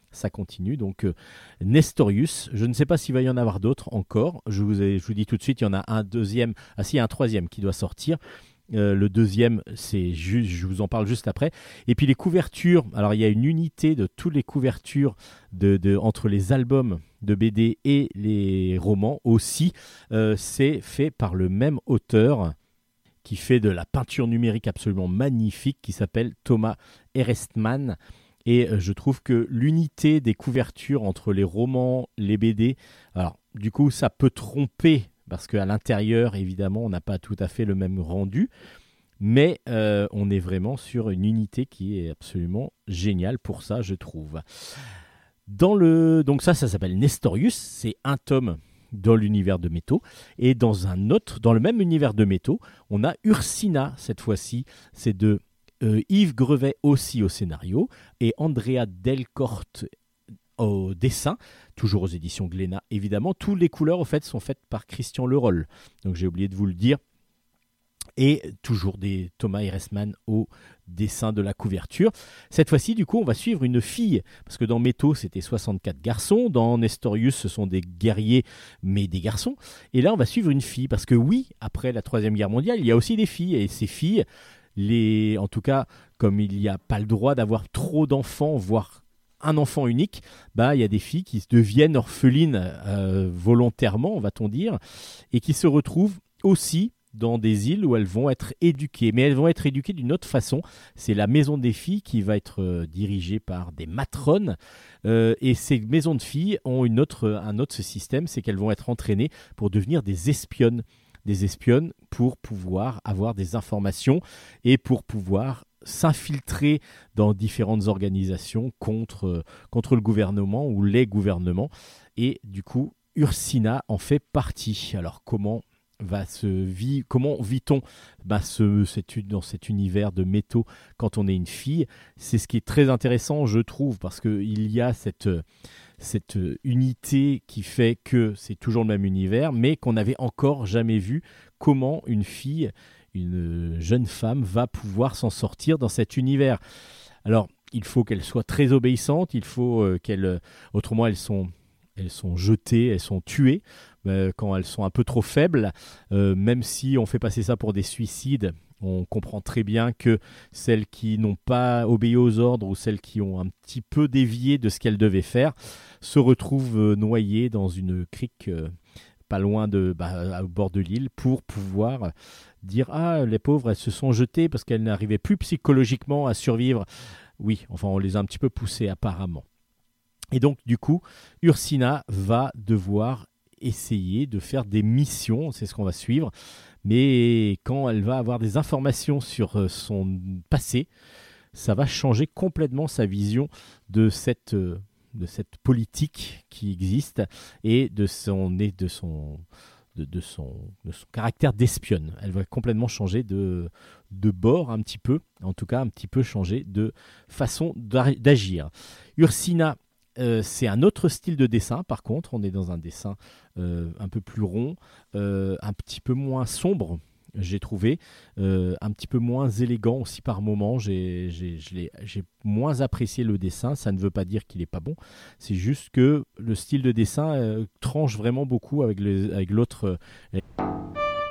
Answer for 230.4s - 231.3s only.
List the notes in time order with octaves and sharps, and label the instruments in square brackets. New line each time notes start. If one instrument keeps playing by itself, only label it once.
[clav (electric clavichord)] G1 E2 G2
[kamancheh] D5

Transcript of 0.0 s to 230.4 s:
ça continue. Donc euh, Nestorius, je ne sais pas s'il va y en avoir d'autres encore. Je vous, vous dis tout de suite, il y en a un deuxième, ah si, il y a un troisième qui doit sortir. Euh, le deuxième, c'est juste, je vous en parle juste après. Et puis les couvertures. Alors il y a une unité de toutes les couvertures de, de entre les albums de BD et les romans aussi. Euh, c'est fait par le même auteur qui fait de la peinture numérique absolument magnifique, qui s'appelle Thomas Erestman. Et euh, je trouve que l'unité des couvertures entre les romans, les BD, alors du coup ça peut tromper parce qu'à l'intérieur évidemment on n'a pas tout à fait le même rendu. Mais euh, on est vraiment sur une unité qui est absolument géniale pour ça, je trouve. Dans le donc ça, ça s'appelle Nestorius. C'est un tome dans l'univers de métaux. Et dans un autre, dans le même univers de métaux, on a Ursina cette fois-ci. C'est de euh, Yves Grevet aussi au scénario et Andrea Delcorte au dessin, toujours aux éditions Glénat évidemment. Toutes les couleurs au fait sont faites par Christian Leroll. Donc j'ai oublié de vous le dire. Et toujours des Thomas Eresman au dessin de la couverture. Cette fois-ci, du coup, on va suivre une fille, parce que dans Métaux, c'était 64 garçons, dans Nestorius, ce sont des guerriers, mais des garçons. Et là, on va suivre une fille, parce que oui, après la Troisième Guerre mondiale, il y a aussi des filles, et ces filles, les, en tout cas, comme il n'y a pas le droit d'avoir trop d'enfants, voire un enfant unique, bah il y a des filles qui deviennent orphelines euh, volontairement, va-t-on dire, et qui se retrouvent aussi dans des îles où elles vont être éduquées. Mais elles vont être éduquées d'une autre façon. C'est la maison des filles qui va être euh, dirigée par des matrones. Euh, et ces maisons de filles ont une autre, un autre système, c'est qu'elles vont être entraînées pour devenir des espionnes. Des espionnes pour pouvoir avoir des informations et pour pouvoir s'infiltrer dans différentes organisations contre, euh, contre le gouvernement ou les gouvernements. Et du coup, Ursina en fait partie. Alors comment va se vit comment vit-on? Ce, dans cet univers de métaux quand on est une fille. C'est ce qui est très intéressant je trouve parce qu'il y a cette cette unité qui fait que c'est toujours le même univers mais qu'on n'avait encore jamais vu comment une fille une jeune femme va pouvoir s'en sortir dans cet univers. Alors il faut qu'elle soit très obéissante il faut euh, qu'elle autrement elles sont elles sont jetées, elles sont tuées euh, quand elles sont un peu trop faibles. Euh, même si on fait passer ça pour des suicides, on comprend très bien que celles qui n'ont pas obéi aux ordres ou celles qui ont un petit peu dévié de ce qu'elles devaient faire se retrouvent euh, noyées dans une crique pas loin bah, au bord de l'île pour pouvoir dire ah les pauvres elles se sont jetées parce qu'elles n'arrivaient plus psychologiquement à survivre. Oui, enfin on les a un petit peu poussées apparemment. Et donc, du coup, Ursina va devoir essayer de faire des missions, c'est ce qu'on va suivre, mais quand elle va avoir des informations sur euh, son passé, ça va changer complètement sa vision de cette, euh, de cette politique qui existe et de son, de son, de, son, de son caractère d'espionne. Elle va complètement changer de, de bord un petit peu, en tout cas un petit peu changer de façon d'agir. Ursina euh, c'est un autre style de dessin, par contre, on est dans un dessin euh, un peu plus rond, euh, un petit peu moins sombre, j'ai trouvé, un petit peu moins élégant aussi par moment. J'ai moins apprécié le dessin, ça ne veut pas dire qu'il n'est pas bon, c'est juste que le style de dessin tranche vraiment beaucoup avec l'autre